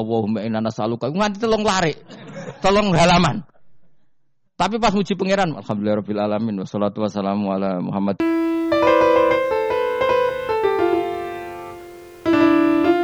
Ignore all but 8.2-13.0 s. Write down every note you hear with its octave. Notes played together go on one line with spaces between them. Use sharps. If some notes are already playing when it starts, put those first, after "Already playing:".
Already playing: E4
D5
B4
C5
B4
C5
C5
A4
B4
C5
B4
B4
A4
G4
F4
F4
E4
D4
E4
F4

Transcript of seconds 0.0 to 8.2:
Allahumma inna nas'aluka nganti telung lari. Tolong halaman. Tapi pas muji pangeran, alhamdulillah rabbil alamin wassalatu wassalamu ala Muhammad